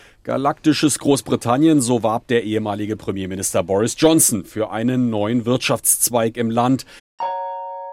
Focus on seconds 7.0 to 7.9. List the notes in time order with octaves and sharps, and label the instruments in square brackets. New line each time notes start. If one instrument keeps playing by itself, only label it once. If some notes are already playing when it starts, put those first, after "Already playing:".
[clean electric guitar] C#5 F#5 A#5